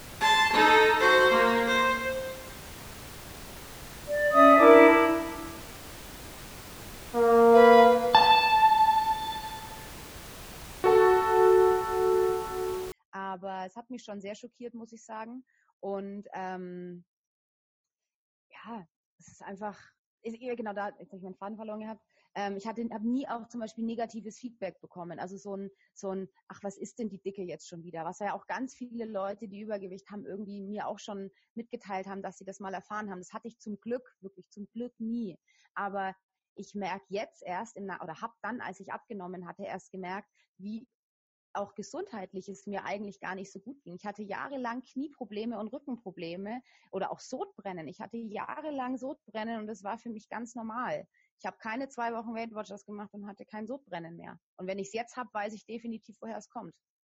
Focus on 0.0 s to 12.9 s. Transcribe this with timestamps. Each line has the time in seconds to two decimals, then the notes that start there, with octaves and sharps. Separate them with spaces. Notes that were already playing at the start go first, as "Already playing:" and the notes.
0.21 A5 C6
0.52 D#4 A4
1.00 F#4 C5
1.30 A#3
1.67 C5
4.07 D5
4.33 C#4 D5 E5 D#6
4.58 D4 E4 A#4 D6
7.15 A#3
7.53 B4 F5
8.15 A5
10.84 F#4 A4 A5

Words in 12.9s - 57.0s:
Aber es hat mich schon sehr schockiert, muss ich sagen. Und ähm, ja, es ist einfach, genau da, habe ich meinen Faden verloren gehabt. Ähm, ich hatte, habe nie auch zum Beispiel negatives Feedback bekommen. Also so ein, so ein, ach, was ist denn die Dicke jetzt schon wieder? Was ja auch ganz viele Leute, die Übergewicht haben, irgendwie mir auch schon mitgeteilt haben, dass sie das mal erfahren haben. Das hatte ich zum Glück, wirklich zum Glück nie. Aber ich merke jetzt erst im, oder habe dann, als ich abgenommen hatte, erst gemerkt, wie auch gesundheitlich es mir eigentlich gar nicht so gut ging. Ich hatte jahrelang Knieprobleme und Rückenprobleme oder auch Sodbrennen. Ich hatte jahrelang Sodbrennen und das war für mich ganz normal. Ich habe keine zwei Wochen Weight Watchers gemacht und hatte kein Sodbrennen mehr. Und wenn ich es jetzt habe, weiß ich definitiv, woher es kommt.